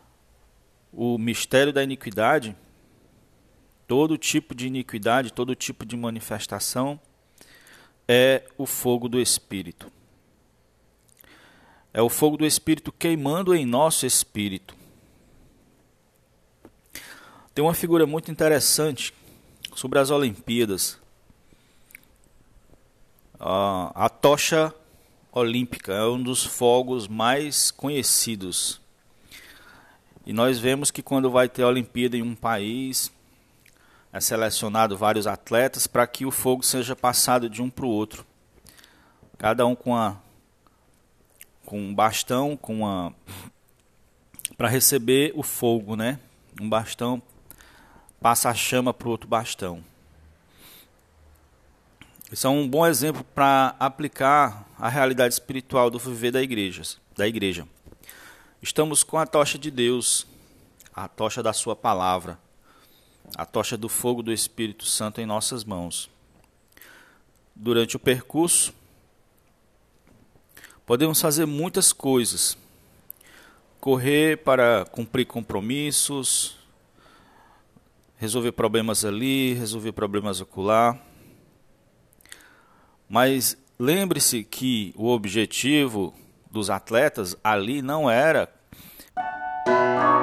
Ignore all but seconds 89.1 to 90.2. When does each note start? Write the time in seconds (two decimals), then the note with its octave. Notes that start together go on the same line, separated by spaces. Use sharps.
89.17 F#5 A5
89.66 B2 B4 E5
89.97 D4 D#4 C#5